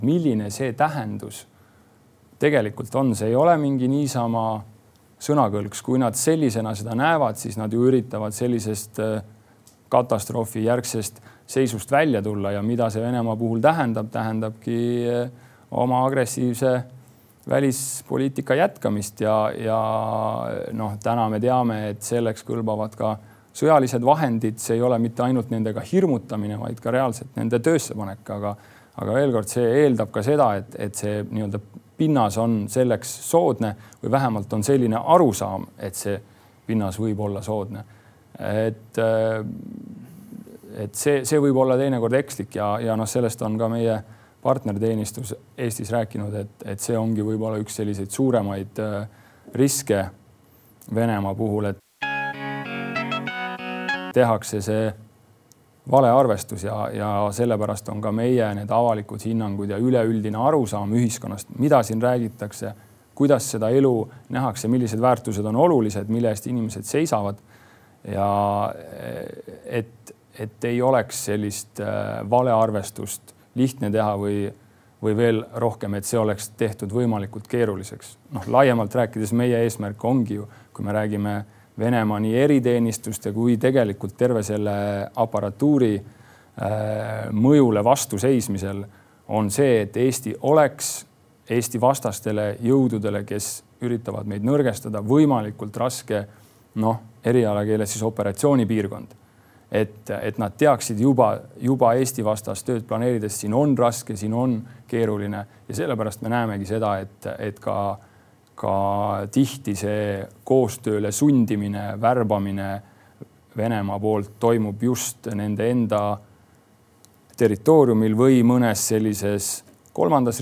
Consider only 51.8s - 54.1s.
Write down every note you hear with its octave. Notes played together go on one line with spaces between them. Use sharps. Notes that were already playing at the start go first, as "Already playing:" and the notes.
C#3 G#3 C#4 G#5
C#3 G#3 C#4
C#3 F#3 A#3
C#3 F#3 A#3 E5
E5
F#3 B3 F#5
F#3 B3
F#3 C#4 G#5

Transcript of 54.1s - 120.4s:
tehakse see valearvestus ja, ja sellepärast on ka meie need avalikud hinnangud ja üleüldine arusaam ühiskonnast, mida siin räägitakse, kuidas seda elu nähakse, millised väärtused on olulised, mille eest inimesed seisavad. ja et, et ei oleks sellist äh, valearvestust lihtne teha või, või veel rohkem, et see oleks tehtud võimalikult keeruliseks. noh, laiemalt rääkides meie eesmärk ongi ju, kui me räägime Venemaa nii eriteenistuste kui tegelikult terve selle aparatuuri äh, mõjule vastu seismisel on see, et Eesti oleks Eesti vastastele jõududele, kes üritavad meid nõrgestada, võimalikult raske, noh, erialakeeles siis operatsioonipiirkond. et, et nad teaksid juba, juba Eesti vastast tööd planeerides, siin on raske, siin on keeruline ja sellepärast me näemegi seda, et, et ka ka tihti see koostööle sundimine, värbamine Venemaa poolt toimub just nende enda territooriumil või mõnes sellises kolmandas